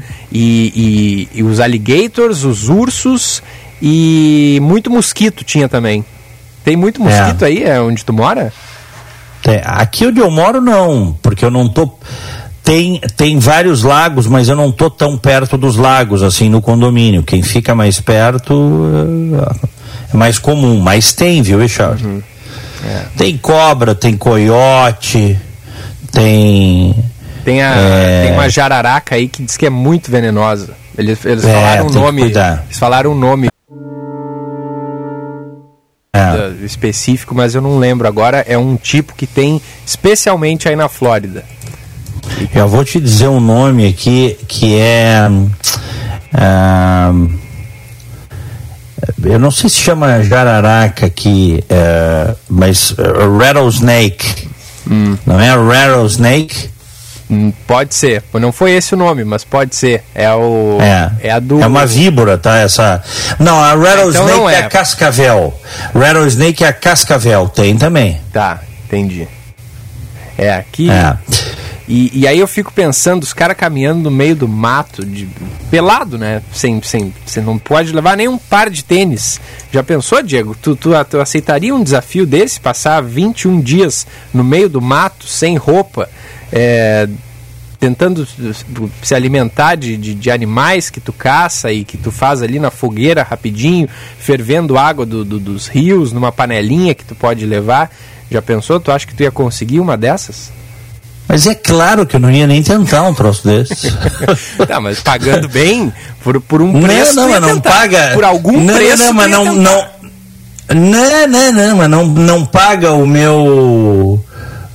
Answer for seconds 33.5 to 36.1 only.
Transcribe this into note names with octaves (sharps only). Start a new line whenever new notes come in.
C#3 D4 A4 A#4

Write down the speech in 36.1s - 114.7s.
da- específico, mas eu não lembro agora. É um tipo que tem especialmente aí na Flórida. Eu vou te dizer um nome aqui que é. ah, eu não sei se chama jararaca aqui, eh, mas uh, rattlesnake. Não é rattlesnake? Hum, Pode ser. Não foi esse o nome, mas pode ser. É o. É. a do. É uma víbora, tá? Essa. Não, a rattlesnake então é. é. a cascavel. Rattlesnake é a cascavel, tem também. Tá, entendi. É, aqui. É. E, e aí eu fico pensando, os caras caminhando no meio do mato, de, pelado, né? Sem, sem, você não pode levar nem um par de tênis. Já pensou, Diego? Tu, tu, tu aceitaria um desafio desse? Passar 21 dias no meio do mato, sem roupa, é, tentando se alimentar de, de, de animais que tu caça e que tu faz ali na fogueira rapidinho, fervendo água do, do- dos rios numa panelinha que tu pode levar. Já pensou? Tu acha que tu ia conseguir uma dessas? Mas é claro que eu não ia nem tentar um troço desse. Tá, mas pagando bem, por, por um Não, preço. não, ia mas não paga. Por algum não, preço. Não, mas não, não. Não, não, não, mas não, não paga o meu.